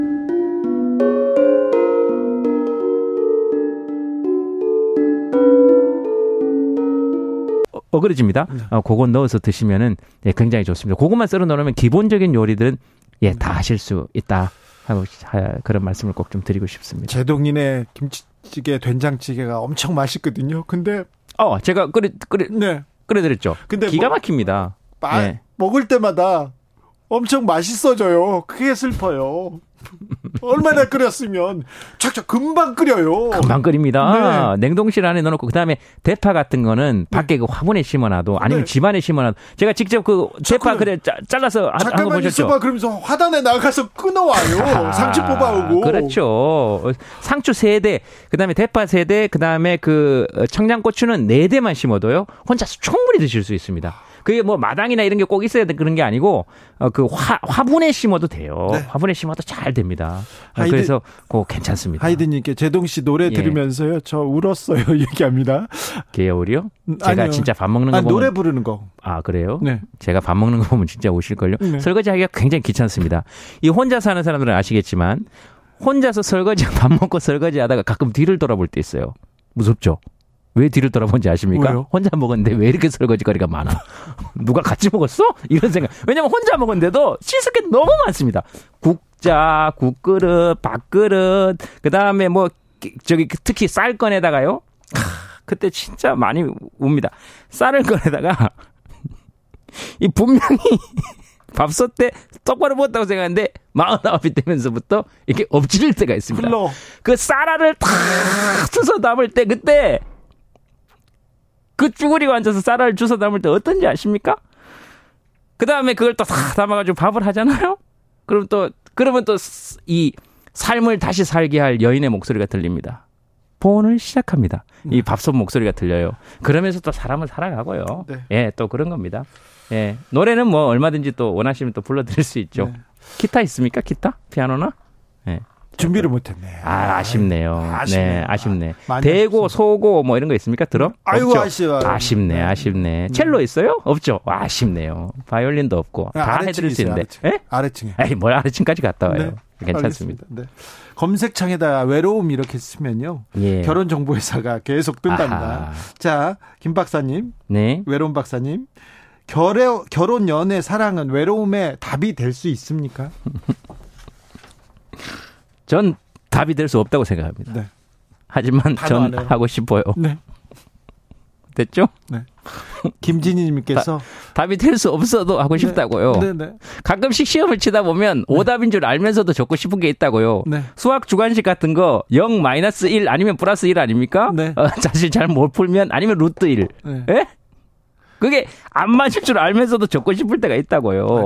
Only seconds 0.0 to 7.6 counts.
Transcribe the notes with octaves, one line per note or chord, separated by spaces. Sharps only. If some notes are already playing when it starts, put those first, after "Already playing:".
Already playing: D4
F4
B3
G#4 C#5
D4 C5
F4 A#4
B3
D4 A#4
A#4
F#4
A4
D4
D4
F#4
A4
D4
C#4 B4
E4
A4
C#4
C#4 A#4
E4
A4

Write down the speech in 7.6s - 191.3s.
어- 어그러집니다. 네. 어, 그거 넣어서 드시면은 예, 굉장히 좋습니다. 그것만 썰어 놓으면 기본적인 요리들은 예, 다 하실 수 있다. 하고 하- 그런 말씀을 꼭 좀 드리고 싶습니다. 제동인의 김치찌개, 된장찌개가 엄청 맛있거든요. 근데 어, 제가 끓여 끓여 네. 끓여 드렸죠. 근데 기가 뭐- 막힙니다. 마- 네. 먹을 때마다 엄청 맛있어져요. 그게 슬퍼요. 얼마나 끓였으면 착착 금방 끓여요. 금방 끓입니다. 네. 냉동실 안에 넣어놓고 그다음에 대파 같은 거는 밖에 그 화분에 심어놔도 아니면 네. 집안에 심어놔도 제가 직접 그 대파. 그래 짜- 잘라서 잠깐만 보셨죠? 있어봐. 그러면서 화단에 나가서 끊어와요. 상추 뽑아오고. 그렇죠. 상추 세 대, 그다음에 대파 세 대, 그다음에 그 청양고추는 네 대만 심어도요. 혼자서 충분히 드실 수 있습니다. 그게 뭐 마당이나 이런 게 꼭 있어야 돼 그런 게 아니고 어, 그 화, 화분에 심어도 돼요. 네. 화분에 심어도 잘 됩니다. 어, 하이든- 그래서 그거 괜찮습니다. 하이든님께 제동 씨 노래 예. 들으면서요. 저 울었어요. 얘기합니다. 개요리요? 음, 제가 아니요. 진짜 밥 먹는 거 아, 보면 노래 부르는 거. 아 그래요? 네. 제가 밥 먹는 거 보면 진짜 오실걸요. 네. 설거지하기가 굉장히 귀찮습니다. 이 혼자 사는 사람들은 아시겠지만 혼자서 설거지 밥 먹고 설거지하다가 가끔 뒤를 돌아볼 때 있어요. 무섭죠? 왜 뒤를 돌아본지 아십니까? 왜요? 혼자 먹었는데 왜 이렇게 설거지거리가 많아? 누가 같이 먹었어? 이런 생각. 왜냐면 혼자 먹었는데도 씻을 게 너무 많습니다. 국자, 국그릇, 밥그릇, 그 다음에 뭐 기- 저기 특히 쌀 꺼내다가요. 크, 그때 진짜 많이 웁니다. 쌀을 꺼내다가 이 분명히 밥솥 때 똑바로 먹었다고 생각하는데 마흔아홉이 되면서부터 이렇게 엎질 때가 있습니다. 흘러. 그 쌀알을 탁 주워 담을 때 그때 그 쭈그리고 앉아서 쌀알을 주워 담을 때 어떤지 아십니까? 그 다음에 그걸 또 다 담아가지고 밥을 하잖아요? 그럼 또, 그러면 또 이 삶을 다시 살게 할 여인의 목소리가 들립니다. 보온을 시작합니다. 이 밥솥 목소리가 들려요. 그러면서 또 사람은 살아가고요. 네. 예, 또 그런 겁니다. 예. 노래는 뭐 얼마든지 또 원하시면 또 불러드릴 수 있죠. 네. 기타 있습니까? 기타? 피아노나? 예. 준비를 못했네. 아, 아쉽네요. 아쉽네요. 네, 아쉽네. 아, 대고. 소고, 뭐 이런 거 있습니까? 드럼? 아이고, 없죠? 아쉬워요. 아쉽네, 네. 아쉽네. 첼로 있어요? 없죠? 아쉽네요. 바이올린도 없고. 아, 다 해드릴 수 있는데. 아래층. 예? 아래층에. 에이, 뭘 아래층까지 갔다 와요. 네, 괜찮습니다. 네. 검색창에다 외로움 이렇게 쓰면요. 예. 결혼 정보 회사가 계속 뜬답니다. 아하. 자, 김 박사님, 네. 외로움 박사님. 결혼, 결혼, 연애, 사랑은 외로움의 답이 될 수 있습니까? 전 답이 될 수 없다고 생각합니다. 네. 하지만 전. 하고 싶어요. 네. 됐죠? 김진희님께서 답이 될 수 없어도 하고 싶다고요. 네, 네. 가끔씩 시험을 치다 보면 오답인 줄 알면서도 적고 싶은 게 있다고요. 네. 수학 주관식 같은 거 0 마이너스 1 아니면 플러스 1 아닙니까? 네. 어, 사실 잘 못 풀면 아니면 루트 1. 네. 예? 그게 안 맞을 줄 알면서도 적고 싶을 때가 있다고요.